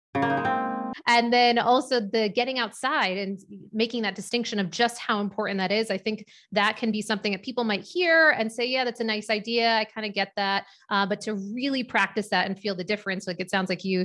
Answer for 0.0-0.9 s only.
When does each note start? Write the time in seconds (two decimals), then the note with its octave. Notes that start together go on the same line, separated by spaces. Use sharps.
0.15 C#3
0.22 A#3
0.30 D#4
0.37 G#3
0.45 C4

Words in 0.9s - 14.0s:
And then also the getting outside and making that distinction of just how important that is. I think that can be something that people might hear and say yeah that's a nice idea. I kind of get that. Uh, but to really practice that and feel the difference like it sounds like you